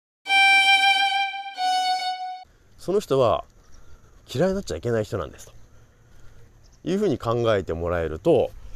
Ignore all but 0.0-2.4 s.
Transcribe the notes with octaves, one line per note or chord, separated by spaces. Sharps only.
G5
F#5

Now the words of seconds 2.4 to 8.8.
その人は嫌いになっちゃいけない人なんですと。いうふうに考えてもらえると、